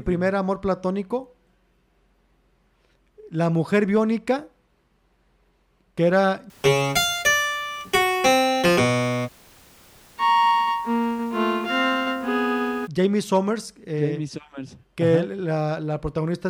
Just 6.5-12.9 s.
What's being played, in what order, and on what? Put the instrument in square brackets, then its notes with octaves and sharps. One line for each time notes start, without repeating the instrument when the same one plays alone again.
[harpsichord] C#3
F5
D5
F#4
C4
F3
B2
[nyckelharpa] A#5 C#6
A#3
A3 F4
C4 F5
B3 G#4